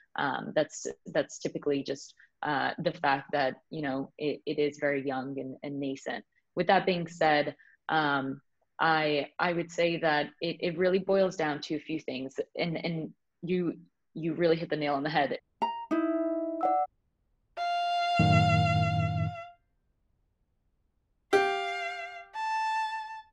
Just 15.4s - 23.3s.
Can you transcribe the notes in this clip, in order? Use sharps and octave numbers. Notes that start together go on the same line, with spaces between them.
A#5
D#4 E4
D5 F#5 E6
F5
F#2 A2 D#3
G4 F5
A5